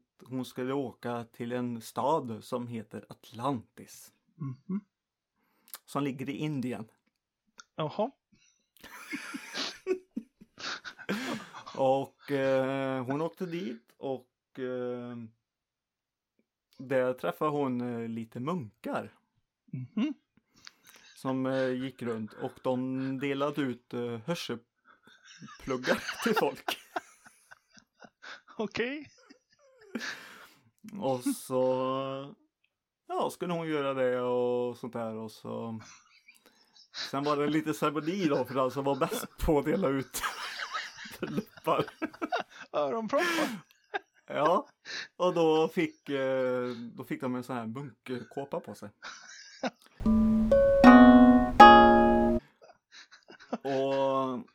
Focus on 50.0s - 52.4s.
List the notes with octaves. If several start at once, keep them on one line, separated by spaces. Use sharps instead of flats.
A3
C#5
G#3 B3 C4 F#4
A#3 C#4 F4 G#4 D#5